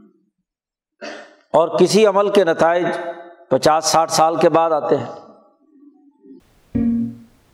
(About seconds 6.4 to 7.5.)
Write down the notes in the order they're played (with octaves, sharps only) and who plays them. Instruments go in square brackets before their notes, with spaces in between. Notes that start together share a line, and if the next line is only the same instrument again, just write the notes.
[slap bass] A#2 A#3 C#4